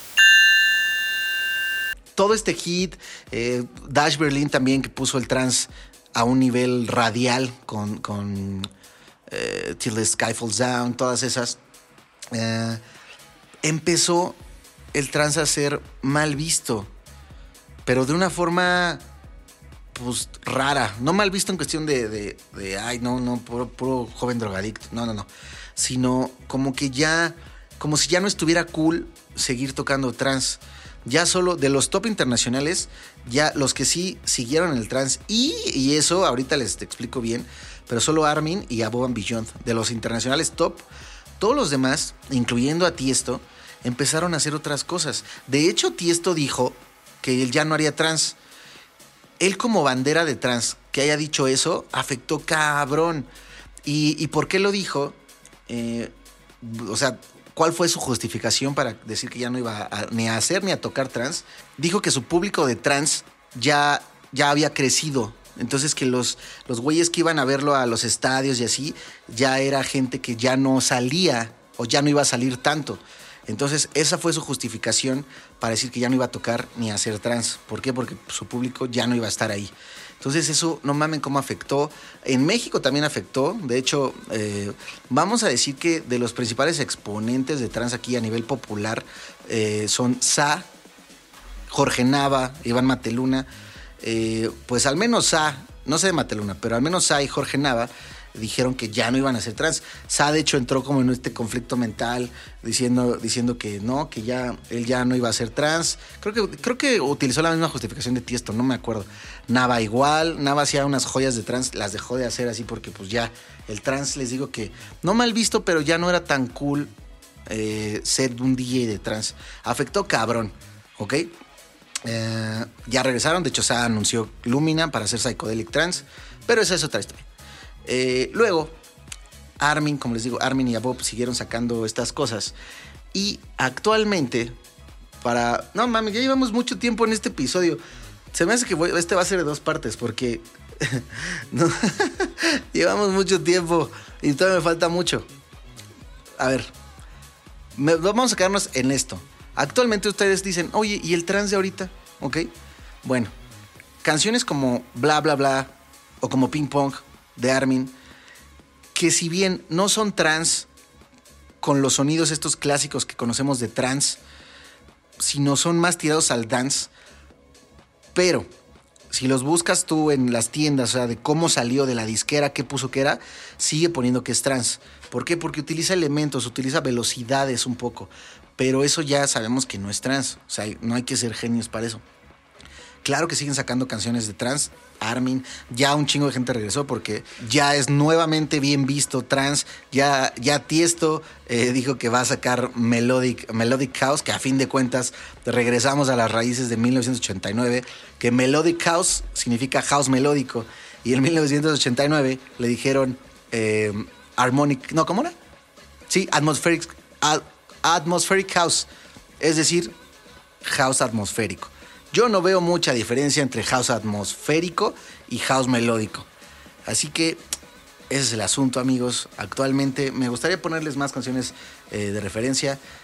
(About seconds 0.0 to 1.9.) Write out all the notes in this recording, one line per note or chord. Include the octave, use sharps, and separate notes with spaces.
G6 A6 F7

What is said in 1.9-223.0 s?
todo este hit, eh, Dash Berlin también que puso el trance a un nivel radial con, eh, Till the Sky Falls Down, todas esas. Empezó el trance a ser mal visto, pero de una forma pues rara, no mal visto en cuestión de, ay, no, no, puro, joven drogadicto, no, no, no, sino como que ya, como si ya no estuviera cool seguir tocando trance. Ya solo de los top internacionales, ya los que sí siguieron el trance y, eso ahorita les explico bien, pero solo Armin y Above and Beyond, de los internacionales top, todos los demás, incluyendo a Tiesto, empezaron a hacer otras cosas. De hecho, Tiesto dijo que él ya no haría trance él como bandera de trans que haya dicho eso afectó cabrón. ¿Y, y por qué lo dijo? Eh, o sea, ¿cuál fue su justificación para decir que ya no iba a- ni a hacer ni a tocar trans? Dijo que su público de trans ya, ya había crecido. Entonces que los, los güeyes que iban a verlo a los estadios y así, ya era gente que ya no salía o ya no iba a salir tanto. Entonces, esa fue su justificación para decir que ya no iba a tocar ni a hacer trans. ¿Por qué? Porque su público ya no iba a estar ahí. Entonces, eso no mamen cómo afectó. En México también afectó. De hecho, eh, vamos a decir que de los principales exponentes de trans aquí a nivel popular eh, son Sa, Jorge Nava, Iván Mateluna. eh, pues al menos Sa, no sé de Mateluna, pero al menos Sa y Jorge Nava dijeron que ya no iban a ser trans. Sa de hecho entró como en este conflicto mental diciendo, diciendo que no, que ya él ya no iba a ser trans. Creo que, creo que utilizó la misma justificación de Tiesto, no me acuerdo. Nava igual, Nava hacía unas joyas de trans, las dejó de hacer así porque pues ya el trans les digo que no mal visto, pero ya no era tan cool eh, ser un DJ de trans. Afectó cabrón, ¿ok? Eh, ya regresaron, de hecho se anunció Lumina para hacer Psychedelic Trance, pero esa es otra historia. Eh, luego, Armin, como les digo, Armin y Abob siguieron sacando estas cosas. Y actualmente, para... No mames, ya llevamos mucho tiempo en este episodio. Se me hace que voy- este va a ser de dos partes porque... no, llevamos mucho tiempo y todavía me falta mucho. A ver, me- vamos a quedarnos en esto. Actualmente ustedes dicen, oye, ¿y el trans de ahorita? ¿Ok? Bueno, canciones como Bla Bla Bla o como Ping Pong de Armin, que si bien no son trans con los sonidos estos clásicos que conocemos de trans, sino son más tirados al dance, pero si los buscas tú en las tiendas, o sea, de cómo salió de la disquera, qué puso que era, sigue poniendo que es trans. ¿Por qué? Porque utiliza elementos, utiliza velocidades un poco. Pero eso ya sabemos que no es trans. O sea, no hay que ser genios para eso. Claro que siguen sacando canciones de trans. Armin, ya un chingo de gente regresó porque ya es nuevamente bien visto trans. Ya, ya Tiesto eh, dijo que va a sacar Melodic, Melodic House, que a fin de cuentas regresamos a las raíces de 1989, que Melodic House significa house melódico. Y en 1989 le dijeron eh, Harmonic, no, ¿cómo era? Sí, Atmospheric, atmospheric House, es decir, house atmosférico. Yo no veo mucha diferencia entre house atmosférico y house melódico. Así que ese es el asunto, amigos. Actualmente me gustaría ponerles más canciones eh, de referencia.